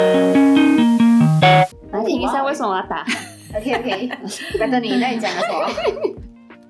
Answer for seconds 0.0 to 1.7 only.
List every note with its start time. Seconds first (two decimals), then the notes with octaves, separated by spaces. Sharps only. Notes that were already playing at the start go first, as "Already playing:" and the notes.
Already playing: F#3 A#4 D#5
0.14 C#4
0.35 C#4
0.56 D#4
0.78 A#3
1.00 A#3
1.20 D#3
1.42 D#3 C#5 F#5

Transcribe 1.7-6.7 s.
来听一下为什么我要打哈。OK OK，那等你那你讲个什么？